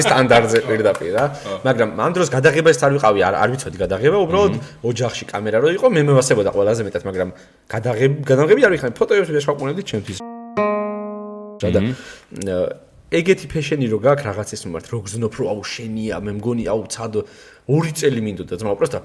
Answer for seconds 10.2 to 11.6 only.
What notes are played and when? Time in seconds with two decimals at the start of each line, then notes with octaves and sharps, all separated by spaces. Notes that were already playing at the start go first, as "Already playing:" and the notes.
Already playing: A#3
10.57 G#3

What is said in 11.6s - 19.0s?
რა და ეგეთი ფეშენი რო გაქვს რაღაცის მიმართ რო გზნობ რო აუ შენია მე მგონი აუ ცადო ორი წელი მინდოდა ძმა უბრალოდ